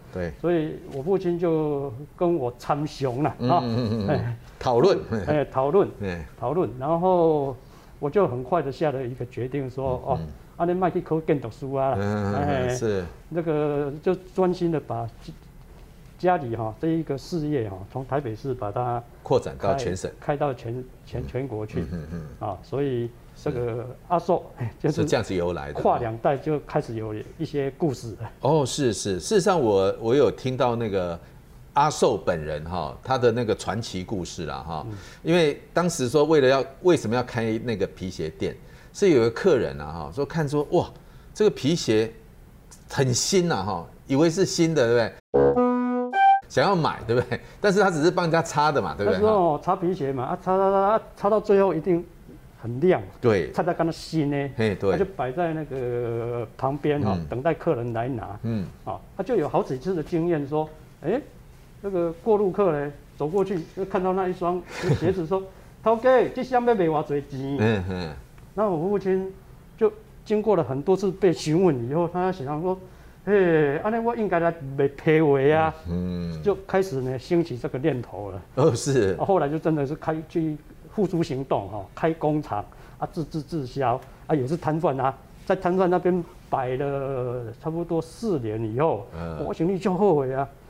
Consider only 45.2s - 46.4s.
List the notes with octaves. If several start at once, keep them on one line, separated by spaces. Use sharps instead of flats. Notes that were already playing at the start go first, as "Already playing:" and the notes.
C#2
B3
G5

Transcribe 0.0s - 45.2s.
对，所以我父亲就跟我参详了啊，哎，讨论，哎，讨论，讨论，然后我就很快的下了一个决定，说哦，阿你麦去考建筑师啊，哎，是，那个就专心的把家里哈这一个事业哈从台北市把它扩展到全省，开到全全全国去，嗯嗯，啊，所以。这个阿寿就是这样子由来的，跨两代就开始有一些故事。哦，是是，事实上我我有听到那个阿寿本人哈，他的那个传奇故事啦哈。因为当时说为了要为什么要开那个皮鞋店，是有个客人啊哈说看说哇这个皮鞋很新呐哈，以为是新的对不对？